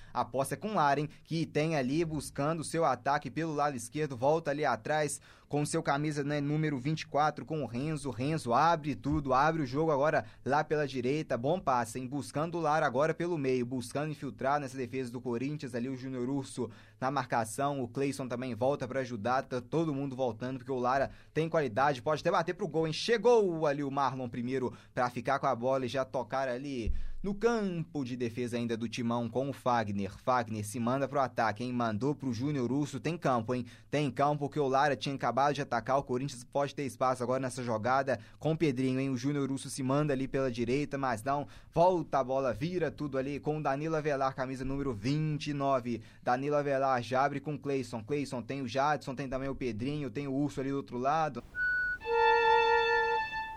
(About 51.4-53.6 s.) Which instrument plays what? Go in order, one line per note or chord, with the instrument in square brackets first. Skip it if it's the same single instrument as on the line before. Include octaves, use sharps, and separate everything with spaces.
[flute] F#6
[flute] A#4 [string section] A5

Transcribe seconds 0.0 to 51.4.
A posse é com o Laren, que tem ali buscando o seu ataque pelo lado esquerdo, volta ali atrás com seu camisa né, número 24, com o Renzo. Renzo abre tudo, abre o jogo agora lá pela direita. Bom passe, hein? Buscando o Lar agora pelo meio, buscando infiltrar nessa defesa do Corinthians. Ali o Júnior Urso na marcação. O Cleison também volta para ajudar. Tá todo mundo voltando, porque o Lara tem qualidade, pode até bater pro gol, hein? Chegou ali o Marlon primeiro para ficar com a bola e já tocar ali No campo de defesa ainda do Timão com o Fagner. Fagner se manda pro ataque, hein? Mandou pro Júnior Urso. Tem campo, hein? Tem campo que o Lara tinha acabado de atacar. O Corinthians pode ter espaço agora nessa jogada com o Pedrinho, hein? O Júnior Urso se manda ali pela direita, mas não. Volta a bola, vira tudo ali com o Danilo Avelar, camisa número 29. Danilo Avelar já abre com Cleison. Cleison tem o Jadson, tem também o Pedrinho, tem o Urso ali do outro lado.